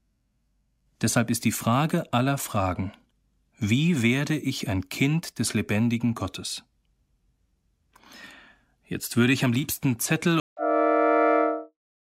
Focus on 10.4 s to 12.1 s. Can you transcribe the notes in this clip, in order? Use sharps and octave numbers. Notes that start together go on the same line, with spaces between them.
D#4 A#4 D5 E5 F5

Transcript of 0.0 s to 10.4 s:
Deshalb ist die Frage aller Fragen, wie werde ich ein Kind des lebendigen Gottes? Jetzt würde ich am liebsten Zettel